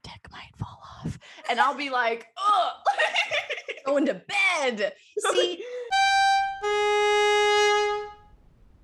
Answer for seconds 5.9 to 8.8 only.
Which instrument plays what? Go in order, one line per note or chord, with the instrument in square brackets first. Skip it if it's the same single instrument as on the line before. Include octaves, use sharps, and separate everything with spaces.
[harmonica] G5
G#4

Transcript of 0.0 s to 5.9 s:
dick might fall off. And i'll be like oh Going to bed. See,